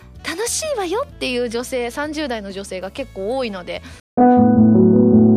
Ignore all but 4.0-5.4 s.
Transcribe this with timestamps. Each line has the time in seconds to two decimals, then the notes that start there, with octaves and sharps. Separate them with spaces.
4.17 B3 F#5
4.37 A2
4.56 A2
4.74 F#3
4.93 B3
5.12 A2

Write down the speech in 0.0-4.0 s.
楽しいわよっていう女性30代の女性が結構多いので